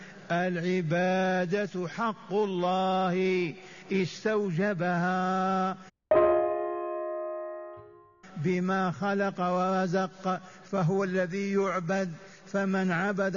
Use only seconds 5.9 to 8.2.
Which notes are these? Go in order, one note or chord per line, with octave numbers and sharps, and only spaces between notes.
F4 G#4 D#5